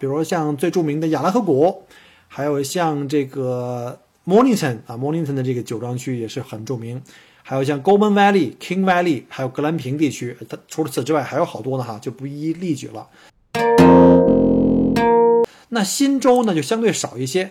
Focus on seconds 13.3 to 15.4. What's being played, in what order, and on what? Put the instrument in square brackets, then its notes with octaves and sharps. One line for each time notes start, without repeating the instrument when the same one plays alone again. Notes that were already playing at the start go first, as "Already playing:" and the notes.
[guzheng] A#3 D5
[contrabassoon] F2 [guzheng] F3 D#4
[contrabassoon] F1
[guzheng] A#3